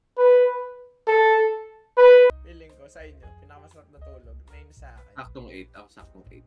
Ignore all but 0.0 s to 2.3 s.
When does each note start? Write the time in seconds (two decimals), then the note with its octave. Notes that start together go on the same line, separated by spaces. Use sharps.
0.18 B4
1.08 A4
1.97 B4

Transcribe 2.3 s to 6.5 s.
Feeling ko, sa inyo, pinakamasarap na tulog, 9 sa akin. Saktong 8. Ako saktong 8.